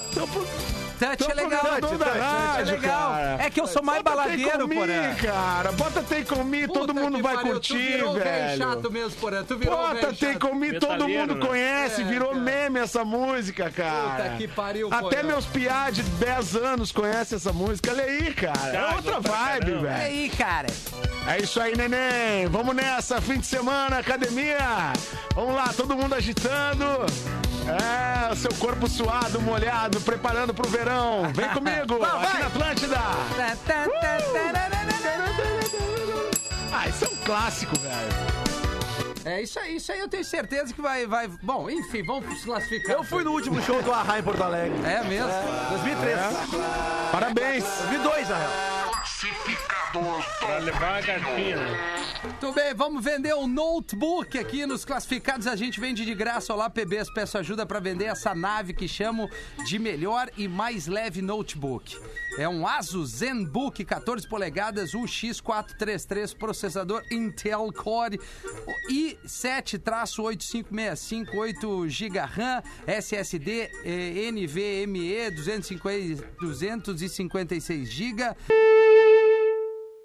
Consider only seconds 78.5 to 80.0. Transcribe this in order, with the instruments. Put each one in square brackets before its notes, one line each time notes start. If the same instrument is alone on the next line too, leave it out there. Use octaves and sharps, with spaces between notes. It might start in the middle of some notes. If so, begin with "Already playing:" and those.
Already playing: [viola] A4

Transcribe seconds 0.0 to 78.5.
Tu é o Touch tu é é o legal. programador da touch, touch, É legal. cara. É que eu sou mais Bota Take baladeiro, On Me, porém. cara. Bota Take On Me, todo mundo vai pariu, tu curtir, virou velho. chato mesmo, porém. Tu virou Bota. On Me, todo mundo né? conhece, É, virou cara. meme essa música, cara. Puta que pariu, Até porra. meus piá de 10 anos conhecem essa música. Olha aí, cara. É outra vibe, velho. aí, cara? É isso aí, neném. Vamos nessa, fim de semana, academia. Vamos lá, todo mundo agitando. É, o seu corpo suado, molhado, preparando pro verão. Vem comigo, Vai, aqui vai. na Atlântida. Tá, tá, tá, tararara. Ah, isso é um clássico, velho. É isso aí, isso aí eu tenho certeza que vai. vai... Bom, enfim, vamos se classificar. Eu fui no último show do Arra em Porto Alegre. É mesmo? 2003. Parabéns. 2002, na real. Pra levar a gatinha. Tudo bem, vamos vender um notebook aqui nos classificados. A gente vende de graça. Olá, PBs, peço ajuda para vender essa nave que chamo de melhor e mais leve notebook. É um Asus ZenBook 14 polegadas UX433, processador Intel Core i7-8565, 8 GB RAM, SSD eh, NVMe 250, 256 GB,